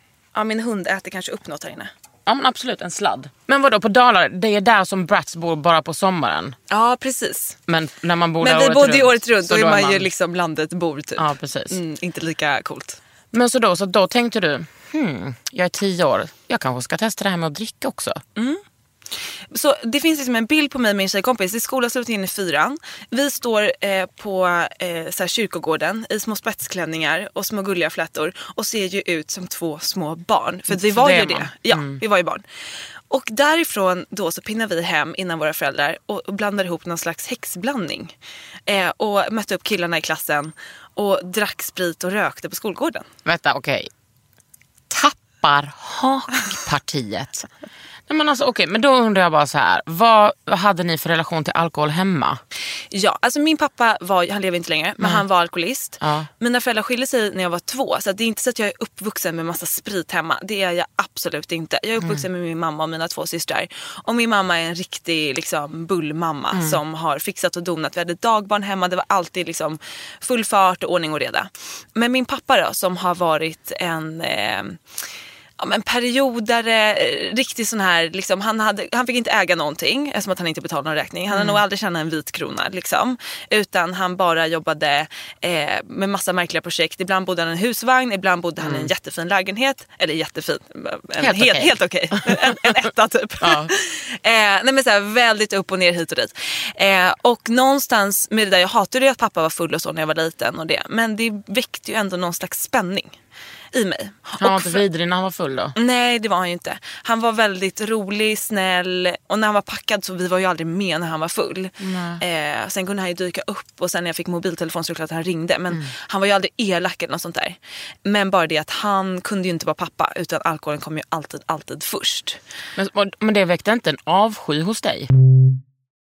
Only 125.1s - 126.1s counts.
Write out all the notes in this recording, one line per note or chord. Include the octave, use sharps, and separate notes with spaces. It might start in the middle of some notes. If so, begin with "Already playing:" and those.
Already playing: C3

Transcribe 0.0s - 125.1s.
Ja, min hund äter kanske upp något här inne. ja, men absolut en sladd. Men vadå, på Dalarö, det är där som Bratz bor bara på sommaren. Ja, precis. Men när man bor Men där vi året bodde ju runt, året runt. så Då är man, ju liksom landet bor typ. Ja, precis. Mm, inte lika coolt. Men så då, så då tänkte du, hmm, jag är tio år, jag kanske ska testa det här med att dricka också. Så det finns liksom en bild på mig och min tjejkompis. Det är skolavslutningen i fyran. Vi står eh, på eh, så här kyrkogården i små spetsklänningar och små gulliga flätor och ser ju ut som två små barn. För vi För var det ju det. Ja, Mm. vi var ju barn. Och därifrån då så pinnar vi hem innan våra föräldrar och blandar ihop någon slags häxblandning. Eh, och mötte upp killarna i klassen och drack sprit och rökte på skolgården. Vänta, okej. Tappar hakpartiet. Nej, men alltså, okej, men då undrar jag bara så här. Vad hade ni för relation till alkohol hemma? Ja, alltså min pappa var, han lever inte längre, men han var alkoholist. Ja. Mina föräldrar skilde sig när jag var två, så det är inte så att jag är uppvuxen med massa sprit hemma. Det är jag absolut inte. Jag är uppvuxen med min mamma och mina två systrar. Och min mamma är en riktig liksom, bullmamma som har fixat och donat. Vi hade dagbarn hemma, det var alltid liksom, full fart och ordning och reda. Men min pappa då, som har varit en... Eh, ja, men periodare, eh, riktigt sån här, liksom, han, hade, han fick inte äga någonting eftersom att han inte betalade någon räkning. Han hade nog aldrig tjänat en vit krona. Liksom. Utan han bara jobbade eh, med massa märkliga projekt. Ibland bodde han i en husvagn, ibland bodde han i en jättefin lägenhet. Eller jättefin, en, Helt helt, okej. helt okej. en, en etta typ. Ja. eh, nej, men så här, väldigt upp och ner hit och dit. Eh, och någonstans med det där, jag hatade ju att pappa var full och så när jag var liten. Och det, men det väckte ju ändå någon slags spänning i mig. Han var inte vidrig när han var full då? Nej det var han ju inte. Han var väldigt rolig, snäll och när han var packad så vi var ju aldrig med när han var full. Eh, sen kunde han ju dyka upp och sen när jag fick mobiltelefon så är det klart att han ringde. Men han var ju aldrig elak eller något sånt där. Men bara det att han kunde ju inte vara pappa utan alkoholen kom ju alltid, alltid först. Men, men det väckte inte en avsky hos dig?